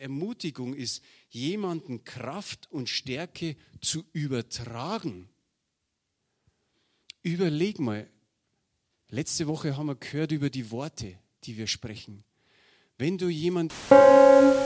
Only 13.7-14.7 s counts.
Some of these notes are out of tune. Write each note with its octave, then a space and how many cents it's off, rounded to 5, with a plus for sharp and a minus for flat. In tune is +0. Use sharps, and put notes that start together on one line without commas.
C#4 +0 C5 +0